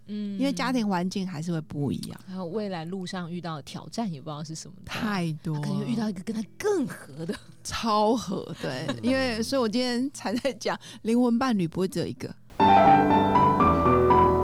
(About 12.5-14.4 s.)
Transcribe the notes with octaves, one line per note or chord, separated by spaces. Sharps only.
G2 A5
G5
E5
D3 G5
G2 A5
D3 B5
E2 D6
B2 D6
E2 B5